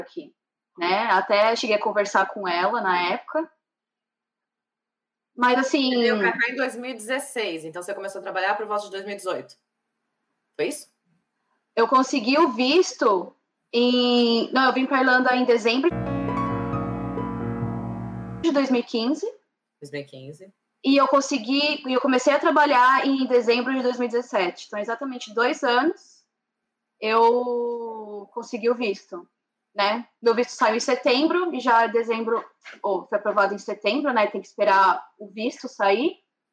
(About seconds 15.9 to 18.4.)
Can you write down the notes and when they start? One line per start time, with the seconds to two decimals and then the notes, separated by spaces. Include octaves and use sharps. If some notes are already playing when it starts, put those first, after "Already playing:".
Already playing: B1 A#2 A#3
16.06 C#4
16.28 A#3 B5
16.37 C#6
16.46 A#2 B5
16.72 B1 D#6
16.95 C#4
17.17 A#3 B5
17.40 A#2
17.62 B1